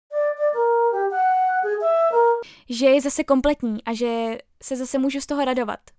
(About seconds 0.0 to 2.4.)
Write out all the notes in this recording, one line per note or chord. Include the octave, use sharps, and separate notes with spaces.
D5
D5
A#4
G4
F#5
G#4
E5
A#4